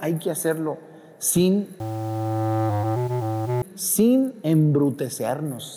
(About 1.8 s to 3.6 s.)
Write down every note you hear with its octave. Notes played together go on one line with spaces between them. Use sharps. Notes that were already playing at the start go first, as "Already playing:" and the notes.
Already playing: A2
G#2
A2
B2
B2
A2
B2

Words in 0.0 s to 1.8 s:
hay que hacerlo sin,